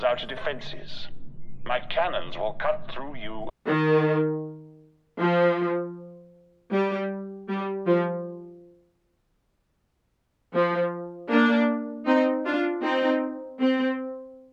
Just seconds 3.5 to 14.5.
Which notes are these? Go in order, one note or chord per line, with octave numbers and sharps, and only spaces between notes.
D#3
F3
G3
G3
F3
F3
A#3 D4
C4 D#4
D4 F4
C4 D#4
C4